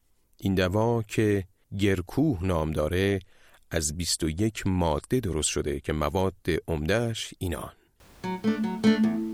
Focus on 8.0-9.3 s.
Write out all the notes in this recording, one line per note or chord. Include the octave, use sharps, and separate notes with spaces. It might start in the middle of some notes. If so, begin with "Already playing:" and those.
F#3
A3 D4
F#3
A3 D4
E2